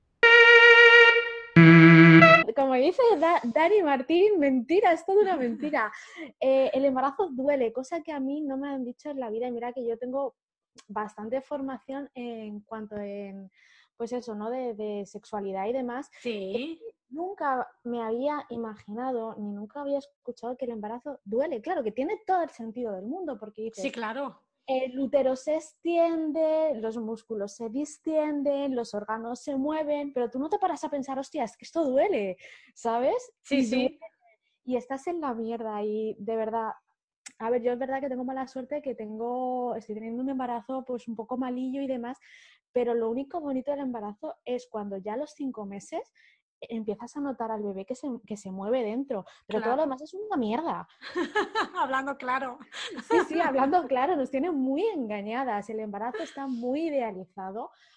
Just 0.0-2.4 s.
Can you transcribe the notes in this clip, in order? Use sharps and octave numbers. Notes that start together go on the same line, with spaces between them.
A#4
E3
E5